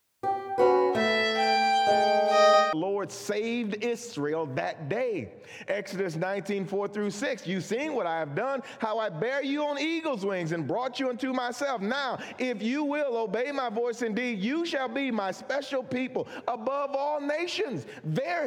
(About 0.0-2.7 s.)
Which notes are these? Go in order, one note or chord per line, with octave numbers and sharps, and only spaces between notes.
G4
C#4 F#4 B4
A3 E5
G5
G#3 A3
D#5 G5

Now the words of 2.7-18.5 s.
Lord saved Israel that day. Exodus 19, 4 through 6. You've seen what I have done, how I bear you on eagle's wings and brought you unto myself. Now, if you will obey my voice indeed, you shall be my special people above all nations. They're